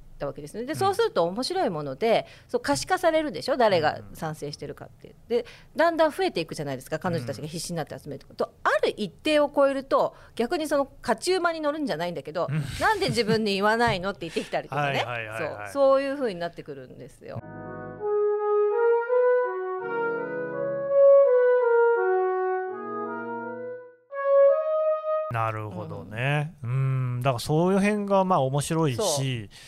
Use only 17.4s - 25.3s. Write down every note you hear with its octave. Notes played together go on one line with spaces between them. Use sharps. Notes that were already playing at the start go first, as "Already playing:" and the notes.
Already playing: G#1 G#2 E3 B3 D#4
F#4
G#4
G#4
A#4
B4
F#4
C#2 C#3 E3 G#3 A#4
B4
C#5
C#5
B4
A#4
F#4
A#2 A#3 E4 G#4
A#4
B4
C#5
D#5
D#5